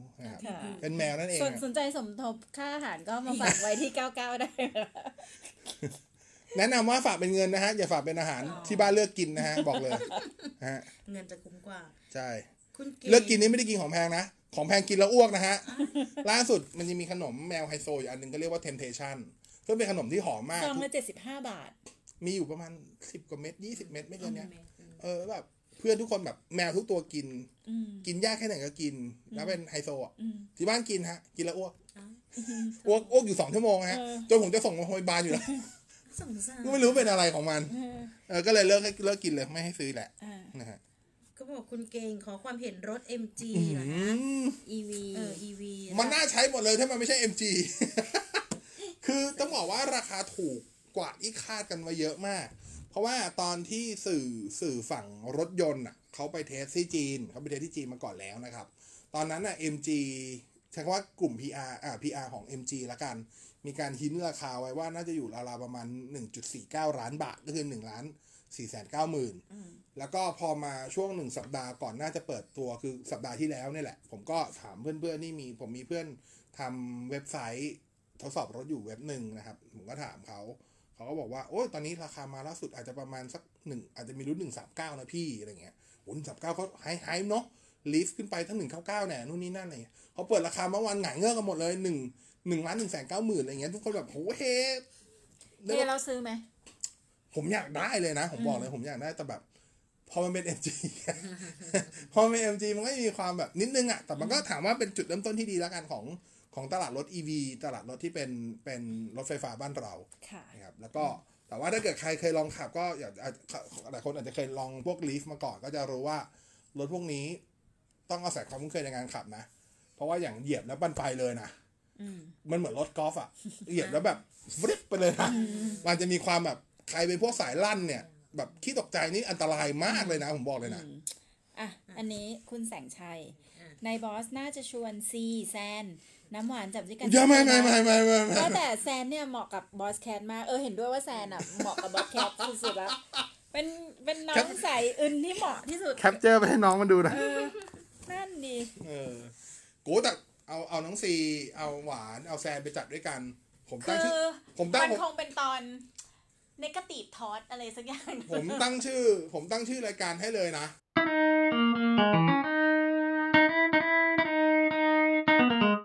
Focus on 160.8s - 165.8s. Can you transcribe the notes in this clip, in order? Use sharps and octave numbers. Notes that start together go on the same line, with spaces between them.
E4
D#4
A#3
A#3
G#3
E3
C#4
D#4
D#4
E4
D#4
E4
E4
D#4
D#4
D#4
B3
A#3
G#3